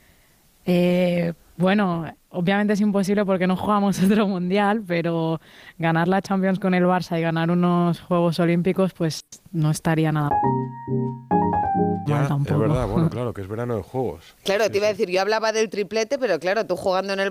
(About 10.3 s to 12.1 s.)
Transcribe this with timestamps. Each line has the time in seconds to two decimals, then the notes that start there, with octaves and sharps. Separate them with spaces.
10.31 G#5
10.43 C3 G3 A#3 A#5
10.87 C3 G3 A#3
11.31 G2 F3 G#3 G#5
11.42 A#5
11.53 G#5
11.63 G5
11.74 G2 F3 G#3